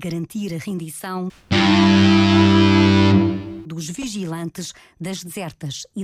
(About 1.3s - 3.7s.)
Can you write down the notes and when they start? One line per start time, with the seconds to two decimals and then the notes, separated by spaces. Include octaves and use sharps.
1.52 G2 F4
1.59 E4
1.66 D#4
1.73 E4